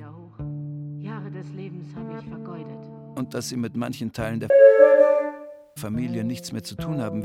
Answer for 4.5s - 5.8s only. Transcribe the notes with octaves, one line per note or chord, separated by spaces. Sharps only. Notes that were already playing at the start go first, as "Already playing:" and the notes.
Already playing: C#5
A4
D4
D4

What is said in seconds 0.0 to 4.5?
Wieder hoch. Jahre des Lebens habe ich vergeudet. Und dass sie mit manchen Teilen der